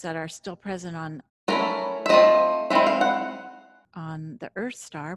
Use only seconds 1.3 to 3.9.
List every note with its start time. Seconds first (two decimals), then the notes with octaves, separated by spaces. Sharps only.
1.48 A3 C#4 E4 A#4
2.06 E5
2.09 A3 C4 F4 D#5
2.70 G#3 C4 E4 E5
2.87 F5
3.01 F#5